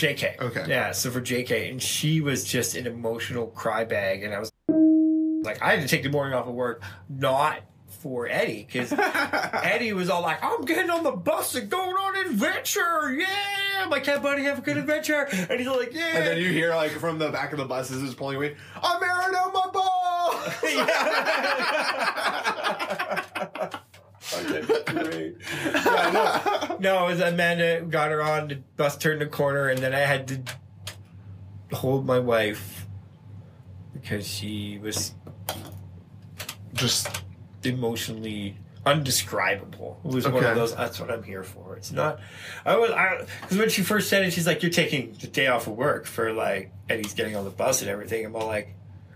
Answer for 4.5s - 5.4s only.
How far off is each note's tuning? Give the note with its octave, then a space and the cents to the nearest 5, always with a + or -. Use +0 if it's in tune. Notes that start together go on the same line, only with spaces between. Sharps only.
D#4 +25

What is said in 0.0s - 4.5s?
JK. Okay. Yeah, so for JK, and she was just an emotional cry bag, and I was